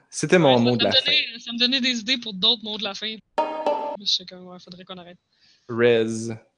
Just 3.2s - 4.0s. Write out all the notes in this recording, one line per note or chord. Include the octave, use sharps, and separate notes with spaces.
D#4
D4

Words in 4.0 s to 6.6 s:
Je sais comme, ouais, faudrait qu'on arrête. Rez,